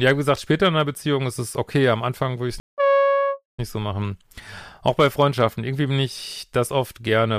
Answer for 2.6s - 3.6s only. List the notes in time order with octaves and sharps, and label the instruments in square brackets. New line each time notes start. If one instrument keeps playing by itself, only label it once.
[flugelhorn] C#5